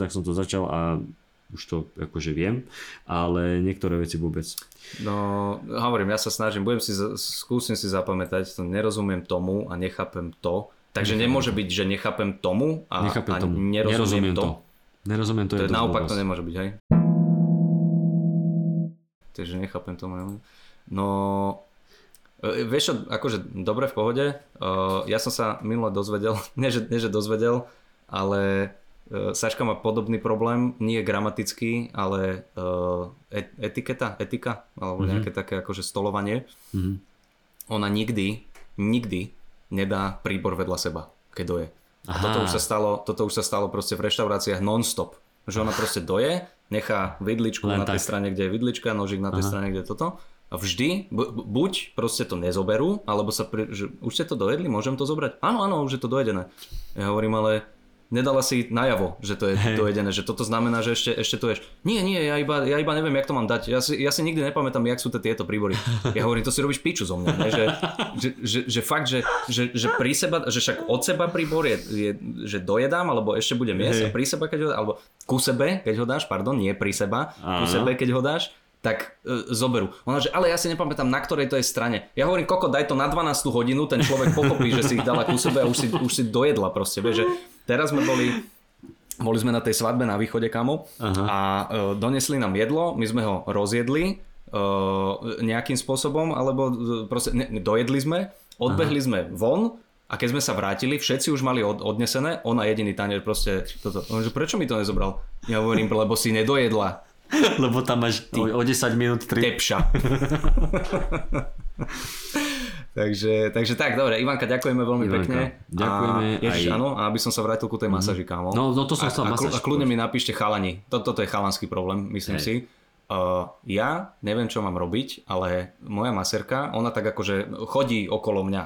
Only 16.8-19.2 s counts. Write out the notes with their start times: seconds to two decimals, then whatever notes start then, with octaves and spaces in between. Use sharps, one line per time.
16.91 E3 F3 G#3 A#3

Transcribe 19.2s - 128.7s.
Takže nechápem tomu. ja. No, e, vieš čo, akože dobre v pohode. Uh, ja som sa minule dozvedel, nie že, nie že dozvedel, ale Saška má podobný problém, nie gramatický, ale et, etiketa, etika, alebo mm-hmm. nejaké také akože stolovanie. Mhm. Ona nikdy, nikdy nedá príbor vedľa seba, keď doje. A Aha. toto už, sa stalo, toto už sa stalo proste v reštauráciách non-stop. Že ona proste doje, nechá vidličku Len na tej tak. strane, kde je vidlička, nožík na tej Aha. strane, kde je toto. A vždy, bu- bu- buď proste to nezoberú, alebo sa, pri, že už ste to dojedli, môžem to zobrať? Áno, áno, už je to dojedené. Ja hovorím, ale nedala si najavo, že to je Hej. dojedené, že toto znamená, že ešte, ešte to ješ. Nie, nie, ja iba, ja iba neviem, jak to mám dať. Ja si, ja si nikdy nepamätám, jak sú to tieto príbory. Ja hovorím, to si robíš piču zo mňa. Ne? Že, že, že, že, fakt, že, že, že pri seba, že však od seba príbor je, je že dojedám, alebo ešte budem jesť a Hej. pri seba, keď ho alebo ku sebe, keď ho dáš, pardon, nie pri seba, ku Áno. sebe, keď ho dáš, tak e, zoberú. Ona, že ale ja si nepamätám, na ktorej to je strane. Ja hovorím, koko, daj to na 12 hodinu, ten človek pochopí, že si ich dala ku sebe a už si, už si dojedla proste. Vieš, že teraz sme boli, boli sme na tej svadbe na východe kamo Aha. a e, donesli nám jedlo, my sme ho rozjedli e, nejakým spôsobom, alebo e, proste ne, dojedli sme, odbehli sme von a keď sme sa vrátili, všetci už mali od, odnesené, ona jediný tanier proste toto. On, že prečo mi to nezobral? Ja hovorím, lebo si nedojedla. Lebo tam máš o, o 10 minút 3. Tepša. takže, takže tak, dobre, Ivanka, ďakujeme veľmi Ivanka, pekne. ďakujeme A, ježiš, aj- áno, a aby som sa vrátil ku tej masáži, kámo. No, no to som a, chcel a, masáž. a kľudne mi napíšte chalani. Toto, toto je chalanský problém, myslím Hej. si. Uh, ja neviem, čo mám robiť, ale moja maserka, ona tak akože chodí okolo mňa,